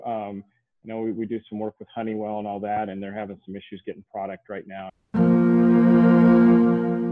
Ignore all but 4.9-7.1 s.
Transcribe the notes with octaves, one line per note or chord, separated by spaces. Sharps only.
F3 A#3